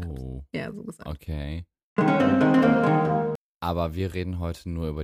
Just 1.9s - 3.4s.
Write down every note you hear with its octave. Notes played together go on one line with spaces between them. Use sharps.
D#3 G#3
C#4
G2 C4
D#3 G#3
C4
D#2 A#3
D#3 G#3
D#2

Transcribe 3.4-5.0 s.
Aber wir reden heute nur über